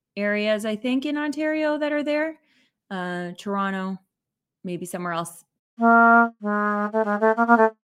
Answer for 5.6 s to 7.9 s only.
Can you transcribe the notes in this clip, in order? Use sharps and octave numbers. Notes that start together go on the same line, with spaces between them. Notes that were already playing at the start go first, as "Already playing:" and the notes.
A#3
G#3
A3
G#3
A3
A#3
A#3
A3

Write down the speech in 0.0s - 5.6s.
areas, I think, in Ontario that are there uh, Toronto, maybe somewhere else,